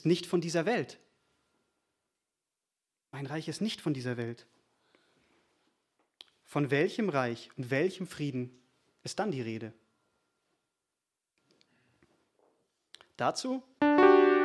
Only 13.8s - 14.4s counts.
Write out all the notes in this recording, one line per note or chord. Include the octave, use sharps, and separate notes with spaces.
D4
F#4
G4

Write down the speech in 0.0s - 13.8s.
nicht von dieser Welt. Mein Reich ist nicht von dieser Welt. Von welchem Reich und welchem Frieden ist dann die Rede? Dazu